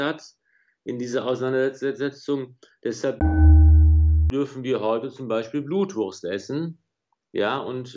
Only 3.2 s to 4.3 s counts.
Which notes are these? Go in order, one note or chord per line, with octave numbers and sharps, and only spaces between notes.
D#2